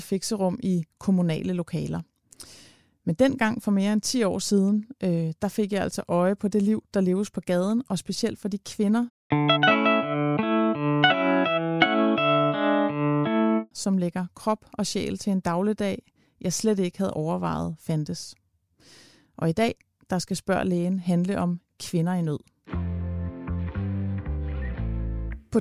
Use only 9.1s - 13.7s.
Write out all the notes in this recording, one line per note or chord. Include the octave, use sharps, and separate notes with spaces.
D3
E5
F#5
A3 C#4 E4 E5
E5
D3
A3 E4
D3
F#5
F#3 C#4 E4 E5
E3 E5
A3 C#4 E4 F#5
D3 E5
G#3 D4
D3
A3 E4